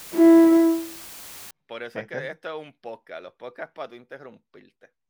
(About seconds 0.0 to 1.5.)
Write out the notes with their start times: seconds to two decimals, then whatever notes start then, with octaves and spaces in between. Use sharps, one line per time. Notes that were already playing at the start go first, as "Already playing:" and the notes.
0.15 E4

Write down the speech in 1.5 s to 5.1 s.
Por eso es que esto es un podcast. Los podcasts para tú interrumpirte.